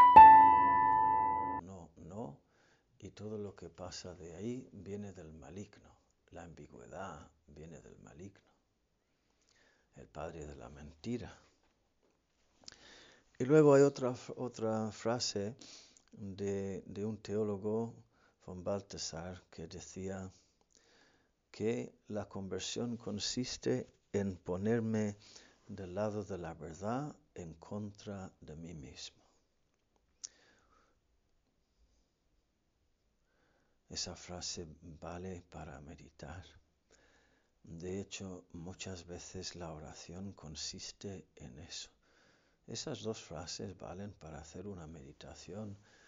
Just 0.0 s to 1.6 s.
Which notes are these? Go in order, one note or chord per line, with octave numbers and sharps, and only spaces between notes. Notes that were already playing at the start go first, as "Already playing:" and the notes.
Already playing: B5
A5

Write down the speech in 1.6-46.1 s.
no, no, y todo lo que pasa de ahí viene del maligno. La ambigüedad viene del maligno, el padre de la mentira. Y luego hay otra, otra frase de, de un teólogo, von Balthasar, que decía que la conversión consiste en ponerme del lado de la verdad en contra de mí mismo. Esa frase vale para meditar. De hecho, muchas veces la oración consiste en eso. Esas dos frases valen para hacer una meditación,